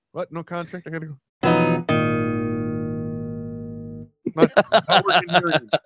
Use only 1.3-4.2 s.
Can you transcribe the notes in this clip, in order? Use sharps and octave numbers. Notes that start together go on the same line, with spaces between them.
E1 E2 F3 F#3 B3 D#4
G#1 A#2 D#3